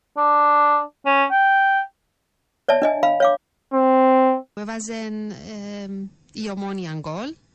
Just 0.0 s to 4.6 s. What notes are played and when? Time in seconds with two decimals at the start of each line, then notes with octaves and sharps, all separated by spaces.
0.17 D4
1.06 C#4
1.31 G5
2.68 C#5 D5 E5 A5
2.82 D4 D#5 G#5
3.03 F5 B5
3.20 C#5 F5 D6
3.74 C4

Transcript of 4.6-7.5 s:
έβαζε ε, η ομόνια γκολ,